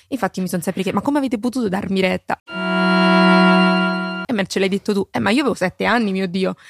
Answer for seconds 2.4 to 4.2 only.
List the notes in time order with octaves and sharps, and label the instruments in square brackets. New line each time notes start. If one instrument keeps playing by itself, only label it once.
[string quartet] F#3 E4 F6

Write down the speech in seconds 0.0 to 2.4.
Infatti mi sono sempre chiesto, ma come avete potuto darmi retta?